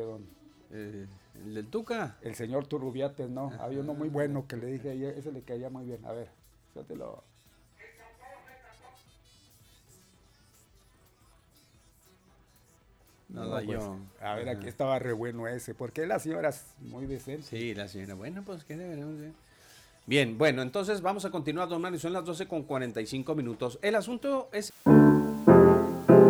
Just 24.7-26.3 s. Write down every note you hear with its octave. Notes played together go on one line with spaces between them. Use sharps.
D2 D3 A3
F2 C3 F3 G#3
C3 F3 G#3